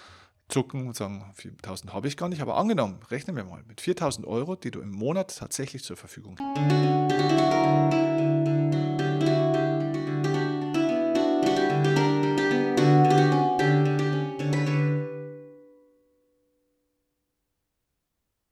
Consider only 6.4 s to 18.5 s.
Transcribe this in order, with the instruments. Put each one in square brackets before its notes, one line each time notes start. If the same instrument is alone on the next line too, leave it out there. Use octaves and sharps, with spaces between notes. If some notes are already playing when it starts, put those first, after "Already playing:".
Already playing: [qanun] C#4
D3
F#4
C#4
D3 G4
F#4
E4
F#3 F#4
A#4
D3
D3 E4
D3
D3
F#3 F#4
D3 G4
E4
D3 F#4
D3 G4
G3
F#4
D3
G4
D4 F#4
D4
E4
B3
D4 F#4
G3 F#4
G4
D3
G4
D4 A#4
G3
G4
B3
D3 F#4
D3
G4
F#4
C#4
D3 G4
D3
G4
C#4
D3 C#5
B4
D3 C#5